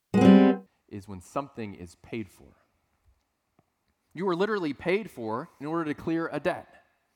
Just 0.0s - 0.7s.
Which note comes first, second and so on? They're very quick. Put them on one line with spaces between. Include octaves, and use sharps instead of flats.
G#3 B3 C4 G3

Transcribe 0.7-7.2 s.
is when something is paid for. You were literally paid for in order to clear a debt.